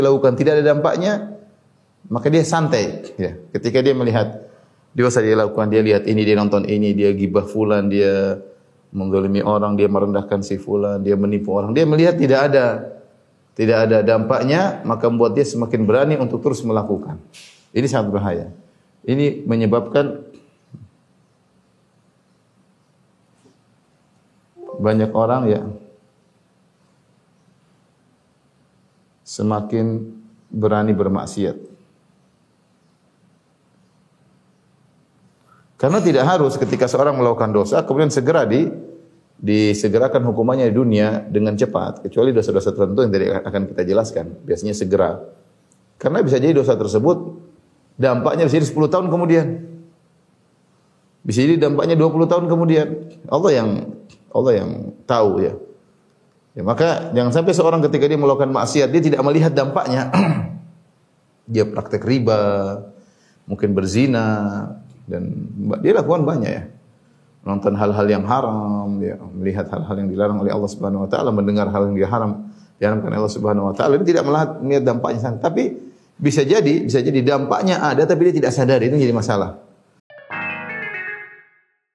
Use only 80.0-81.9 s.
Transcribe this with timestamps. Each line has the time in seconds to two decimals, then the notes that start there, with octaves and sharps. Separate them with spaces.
80.10 D5
80.18 C#5
80.30 G#2 D#3 F#3 A#3 C5
80.41 C5
80.50 B4
80.69 A4
80.82 G#4
80.94 F#4
81.07 G#4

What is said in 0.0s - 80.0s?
dilakukan tidak ada dampaknya, maka dia santai. Ya. Ketika dia melihat dosa dia lakukan, dia lihat ini, dia nonton ini, dia gibah fulan, dia menggolimi orang, dia merendahkan si fulan, dia menipu orang, dia melihat tidak ada tidak ada dampaknya, maka membuat dia semakin berani untuk terus melakukan. Ini sangat berbahaya. Ini menyebabkan banyak orang ya semakin berani bermaksiat. Karena tidak harus ketika seorang melakukan dosa kemudian segera di disegerakan hukumannya di dunia dengan cepat kecuali dosa-dosa tertentu yang tadi akan kita jelaskan. Biasanya segera. Karena bisa jadi dosa tersebut dampaknya bisa jadi 10 tahun kemudian. Bisa jadi dampaknya 20 tahun kemudian. Allah yang Allah yang tahu ya. Ya, maka jangan sampai seorang ketika dia melakukan maksiat dia tidak melihat dampaknya. dia praktek riba, mungkin berzina dan dia lakukan banyak ya. Nonton hal-hal yang haram, ya, melihat hal-hal yang dilarang oleh Allah Subhanahu wa taala, mendengar hal yang diharam diharamkan Allah Subhanahu wa taala. Dia tidak melihat, dampaknya. Tapi bisa jadi, bisa jadi dampaknya ada tapi dia tidak sadar, itu jadi masalah.